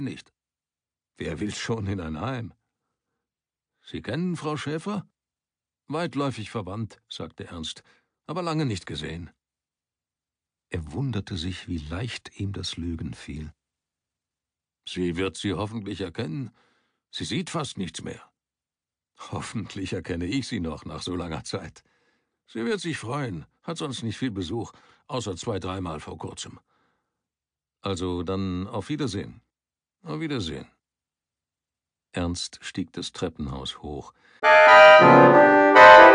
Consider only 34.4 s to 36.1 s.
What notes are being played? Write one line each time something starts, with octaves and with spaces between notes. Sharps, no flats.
A4 D#5 F5 G#5 D6 F#6
D#5 G5 B5 F6
A#2 C#3 F3 F#3 B3 F4
D4 G4
A4 C5 D#5 F#5 B5
E4 G4 B4